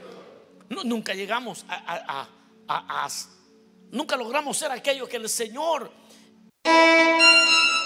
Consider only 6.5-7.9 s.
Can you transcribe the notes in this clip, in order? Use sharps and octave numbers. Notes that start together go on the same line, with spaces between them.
E4
F6
E6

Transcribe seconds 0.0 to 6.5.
nunca llegamos a, Nunca logramos ser aquello que el Señor